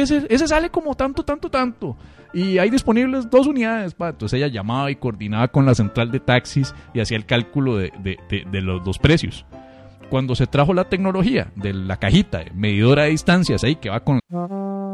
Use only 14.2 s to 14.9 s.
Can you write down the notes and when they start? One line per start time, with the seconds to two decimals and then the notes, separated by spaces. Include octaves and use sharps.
14.31 F3
14.49 G3